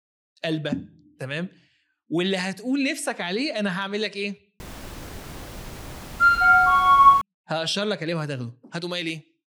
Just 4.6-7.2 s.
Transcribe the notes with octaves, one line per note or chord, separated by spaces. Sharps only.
F6
F#5
C#6